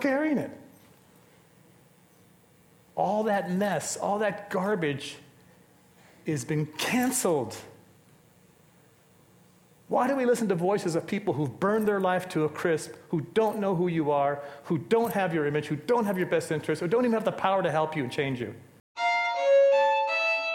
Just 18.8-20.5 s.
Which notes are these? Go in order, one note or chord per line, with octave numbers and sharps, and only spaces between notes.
F5 A#5
C#5
A5
E5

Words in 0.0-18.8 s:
carrying it. All that mess, all that garbage has been canceled. Why do we listen to voices of people who've burned their life to a crisp, who don't know who you are, who don't have your image, who don't have your best interests, who don't even have the power to help you and change you?